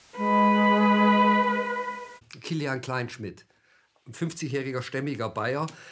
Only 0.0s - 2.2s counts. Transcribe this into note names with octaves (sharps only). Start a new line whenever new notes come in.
G#3 B4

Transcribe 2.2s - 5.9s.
Kilian Kleinschmidt, ein 50-jähriger stämmiger Bayer,